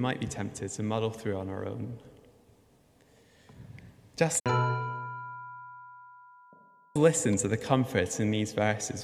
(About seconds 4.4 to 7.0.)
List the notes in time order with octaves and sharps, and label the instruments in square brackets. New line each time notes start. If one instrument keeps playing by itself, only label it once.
[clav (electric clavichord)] B2 A4 [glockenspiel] B5 F6 D7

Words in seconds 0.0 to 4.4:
might be tempted to muddle through on our own. Just